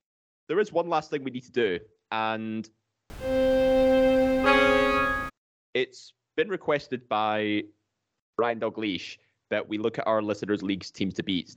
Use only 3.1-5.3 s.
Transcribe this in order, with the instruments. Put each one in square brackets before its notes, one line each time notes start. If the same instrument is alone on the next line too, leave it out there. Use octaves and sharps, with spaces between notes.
[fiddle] C4 C5
[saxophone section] C#4 G#4